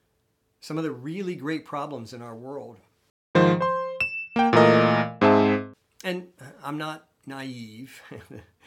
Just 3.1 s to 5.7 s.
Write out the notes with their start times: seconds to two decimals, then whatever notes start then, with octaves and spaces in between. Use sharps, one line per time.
3.35 G#2 D#3 F3 C5
3.60 C5 C6
4.00 E7
4.36 A#3 G5
4.53 A#2 E3 A3 A#4 D#5
5.21 G#2 C4 G#4 E5 A5